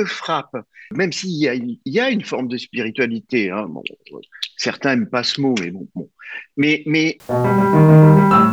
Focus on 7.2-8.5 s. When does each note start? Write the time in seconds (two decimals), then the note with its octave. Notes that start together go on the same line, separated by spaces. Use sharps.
7.29 B2
7.44 G3
7.58 G3
7.73 D#3
7.88 D#3
8.02 G3
8.16 G3
8.31 A2 E6